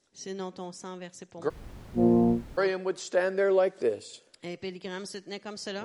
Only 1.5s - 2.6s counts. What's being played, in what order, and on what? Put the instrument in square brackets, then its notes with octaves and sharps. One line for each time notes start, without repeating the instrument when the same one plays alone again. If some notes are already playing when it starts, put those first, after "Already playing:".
[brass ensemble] A#2 F3